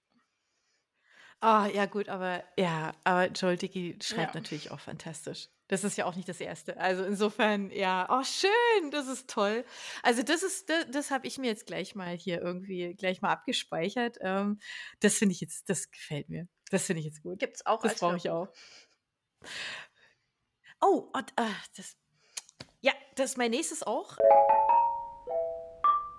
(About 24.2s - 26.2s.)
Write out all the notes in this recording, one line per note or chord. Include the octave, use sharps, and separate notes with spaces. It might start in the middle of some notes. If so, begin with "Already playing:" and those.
Already playing: A4 C#5 E5
G#5
A5
A#5
B4 E5 G5
D6